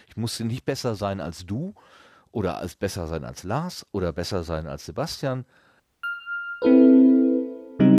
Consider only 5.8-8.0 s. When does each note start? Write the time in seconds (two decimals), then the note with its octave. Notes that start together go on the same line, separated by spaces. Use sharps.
6.03 F6
6.62 C4 E4 A4 B4
7.79 C#3 F#3 G3 C4 D#4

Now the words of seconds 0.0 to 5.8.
Ich musste nicht besser sein als du oder als besser sein als Lars oder besser sein als Sebastian,